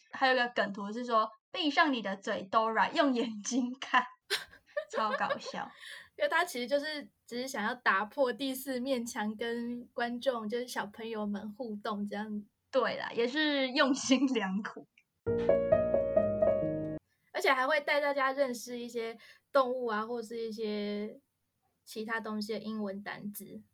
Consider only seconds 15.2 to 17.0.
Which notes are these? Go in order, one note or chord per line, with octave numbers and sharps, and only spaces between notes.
A#1 A#4
C#5
A#1 D#5
C#5
G#2 D#5
D#5
C#5
D#3